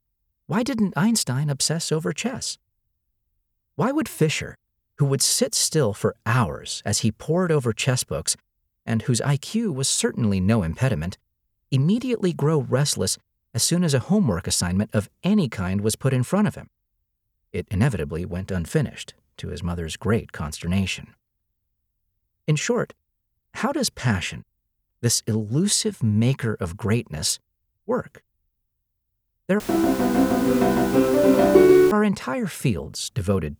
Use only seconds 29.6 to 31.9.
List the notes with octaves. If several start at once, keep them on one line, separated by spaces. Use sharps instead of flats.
C2 E4
C2 C4
C2 B3
C2 C4
C2 B3
C4
C3 B3
C2
C2
C3 C4
C3
D4
G3 C4
C2 D4
D3 F#4
F#4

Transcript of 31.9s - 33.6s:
are entire fields devoted